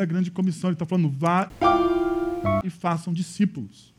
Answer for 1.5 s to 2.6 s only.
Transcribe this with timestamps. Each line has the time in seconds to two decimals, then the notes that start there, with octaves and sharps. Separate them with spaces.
1.61 E4 F4 F5 G5 D6
2.44 G2 E5 C#6